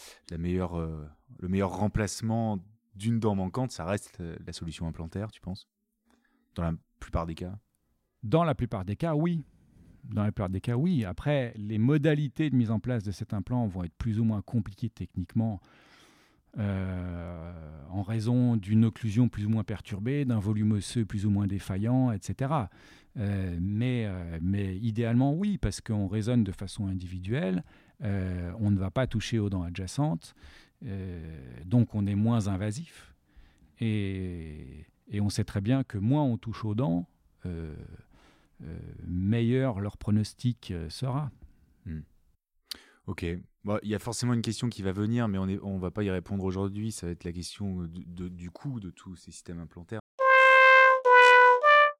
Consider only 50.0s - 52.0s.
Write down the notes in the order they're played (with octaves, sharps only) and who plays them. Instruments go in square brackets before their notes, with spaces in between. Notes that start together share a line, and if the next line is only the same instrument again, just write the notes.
[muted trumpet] C5
B4
D5